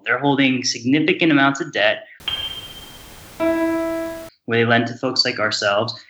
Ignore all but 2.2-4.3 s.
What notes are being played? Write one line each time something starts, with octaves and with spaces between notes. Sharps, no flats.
G7
E4